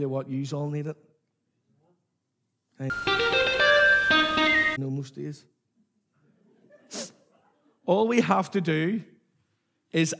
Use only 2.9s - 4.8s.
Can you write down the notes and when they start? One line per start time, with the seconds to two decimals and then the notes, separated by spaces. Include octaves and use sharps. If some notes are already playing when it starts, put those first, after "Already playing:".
Already playing: F6
3.07 G4
3.20 A#4
3.33 C5
3.47 C5
3.59 D5 G6
3.66 G#6
3.74 G6
4.11 D#4 D#6
4.38 D#4
4.47 C7
4.55 A#6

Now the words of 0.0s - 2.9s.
you what, you all need it. I